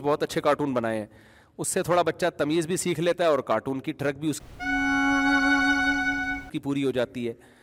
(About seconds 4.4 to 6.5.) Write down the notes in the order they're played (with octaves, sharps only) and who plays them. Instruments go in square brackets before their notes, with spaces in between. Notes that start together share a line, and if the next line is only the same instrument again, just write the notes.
[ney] C#4 [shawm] F#5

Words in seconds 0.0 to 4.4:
بہت اچھے کارٹون بنائے ہیں۔ اس سے تھوڑا بچہ تمیز بھی سیکھ لیتا ہے اور کارٹون کی ٹرک بھی اس